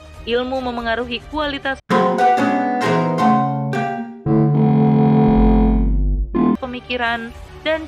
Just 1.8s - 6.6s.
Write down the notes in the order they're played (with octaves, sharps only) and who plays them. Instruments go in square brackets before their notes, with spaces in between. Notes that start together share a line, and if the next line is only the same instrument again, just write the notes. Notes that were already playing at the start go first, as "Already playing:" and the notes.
[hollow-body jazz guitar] F#3 A#3 C4 G#4 B5 C6
G4 B4 F#5
G#3 B3 C#4 D4
E3 B3 D#4 G#4 A#4 C5
C#3 A3 F#5 C6
A#3 G4
[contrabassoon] A2 [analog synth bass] D3
[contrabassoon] F1
[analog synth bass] G1
[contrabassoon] E1 [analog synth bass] F4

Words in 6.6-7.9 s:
pemikiran dan